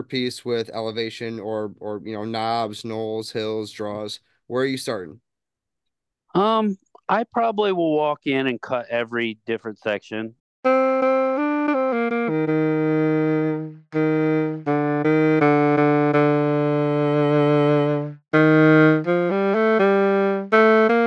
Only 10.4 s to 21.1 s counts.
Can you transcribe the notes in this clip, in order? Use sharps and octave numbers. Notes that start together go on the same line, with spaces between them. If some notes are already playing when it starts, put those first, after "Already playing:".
C4
C4
D4
D4
C4
A#3
A#3
D#3
D#3
D#3
D3
D#3
D3
D3
D3
D#3
F3
G3
A3
G3
A3
A#3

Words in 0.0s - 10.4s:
piece with elevation or or you know knobs, knolls, hills, draws? Where are you starting? Um, I probably will walk in and cut every different section.